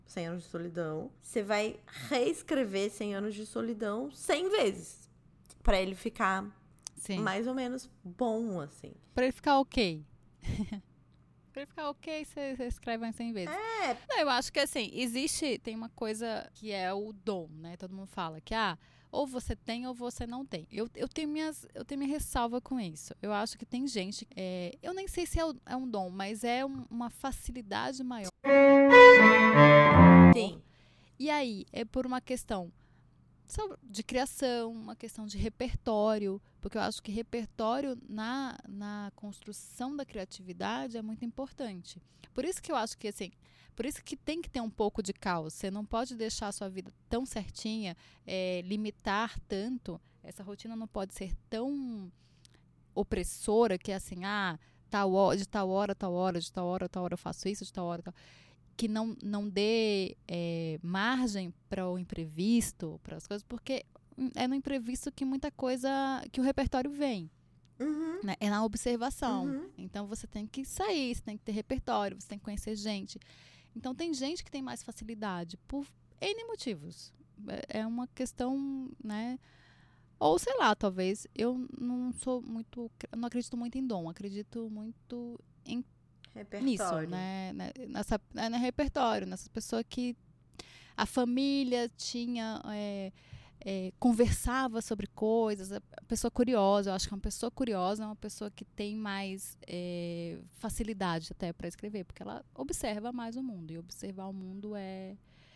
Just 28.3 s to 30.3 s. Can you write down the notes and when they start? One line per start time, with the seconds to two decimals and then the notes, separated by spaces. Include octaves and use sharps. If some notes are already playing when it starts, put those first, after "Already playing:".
28.45 C#4
28.90 B4
29.20 A3
29.56 D3
29.92 F2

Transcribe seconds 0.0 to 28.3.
100 anos de solidão, você vai reescrever 100 anos de solidão 100 vezes para ele ficar Sim. mais ou menos bom, assim. Pra ele ficar ok. pra ele ficar ok, você, escreve umas 100 vezes. É. Não, eu acho que assim, existe, tem uma coisa que é o dom, né? Todo mundo fala que, ah, ou você tem ou você não tem. Eu, eu, tenho, minhas, eu tenho minha ressalva com isso. Eu acho que tem gente, é, eu nem sei se é, é um dom, mas é um, uma facilidade maior.